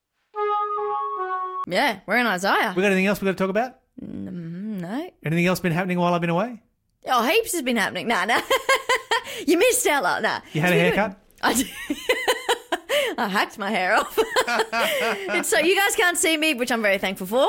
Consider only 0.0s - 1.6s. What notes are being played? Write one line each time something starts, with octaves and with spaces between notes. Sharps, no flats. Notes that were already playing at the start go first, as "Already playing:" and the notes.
G#4 D#6
D#6
G#4 C#6
F#4 C#6